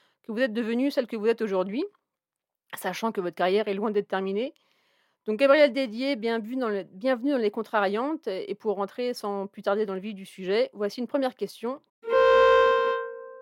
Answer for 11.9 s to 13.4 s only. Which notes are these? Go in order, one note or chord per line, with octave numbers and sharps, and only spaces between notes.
A#4 C5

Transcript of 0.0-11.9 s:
que vous êtes devenue celle que vous êtes aujourd'hui, sachant que votre carrière est loin d'être terminée. Donc Gabriel Dédier, bienvenue dans, bienvenue dans les contrariantes. Et pour rentrer sans plus tarder dans le vif du sujet, voici une première question.